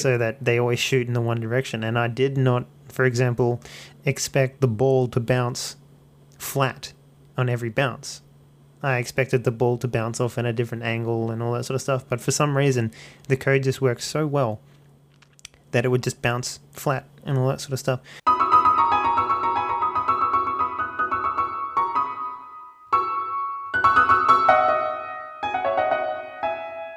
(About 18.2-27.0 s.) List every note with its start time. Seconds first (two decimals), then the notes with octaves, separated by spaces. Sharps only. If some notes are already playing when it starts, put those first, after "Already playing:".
18.27 B5 D#6
18.40 C#6 E6
18.52 B5 D#6
18.65 B5 D#6
18.78 A#5 C#6
18.92 G#5 B5
19.04 A#5 C#6
19.17 C#6 E6
19.30 C#6 E6
19.43 A#5 C#6
19.56 G#5 B5
19.69 A#5 C#6
19.81 B5 D#6
19.95 B5 D#6
20.08 C#6 E6
20.21 C#6 E6
20.33 C#6 E6
20.47 C#6 E6
20.59 B5 D#6
20.79 D#6 F#6
20.99 D#6 F#6
21.11 C#6 E6
21.24 C#6 E6
21.37 C#6 E6
21.77 A#5 C#6
21.95 B5 D#6
22.93 C#6 E6
23.74 F#6
23.84 C#6 E6
23.96 D#6 F#6
24.09 C#6 E6
24.29 C#6 E6
24.48 D#5 F#5
24.68 D#5
25.43 G#5
25.54 F#5
25.65 C#5 E5
25.77 D#5 F#5
25.91 D#5 F#5
26.43 E5 G#5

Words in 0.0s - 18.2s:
so that they always shoot in the one direction. And I did not, for example, expect the ball to bounce flat on every bounce. I expected the ball to bounce off in a different angle and all that sort of stuff. But for some reason, the code just works so well that it would just bounce flat and all that sort of stuff.